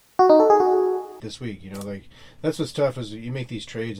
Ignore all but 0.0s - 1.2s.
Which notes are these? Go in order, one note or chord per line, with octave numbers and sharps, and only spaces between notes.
F#4
D#4
A4
G#4
F#4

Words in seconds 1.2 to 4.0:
this week. You know, like that's what's tough is you make these trades